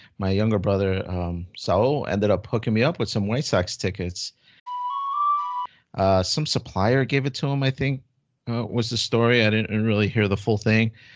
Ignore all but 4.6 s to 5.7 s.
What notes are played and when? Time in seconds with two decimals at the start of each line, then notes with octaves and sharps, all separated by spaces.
4.66 B5
4.90 C#6
5.13 D6
5.37 B5